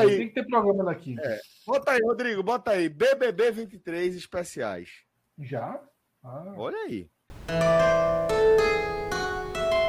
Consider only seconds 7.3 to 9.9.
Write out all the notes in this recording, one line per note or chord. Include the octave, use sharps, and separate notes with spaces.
E3
D5
C5
A4
G#4
F#4
E5
C6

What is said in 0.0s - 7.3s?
Aí. Tem que ter programa na quinta. É. Bota aí, Rodrigo, bota aí. BBB 23 especiais. Já? Ah. Olha aí.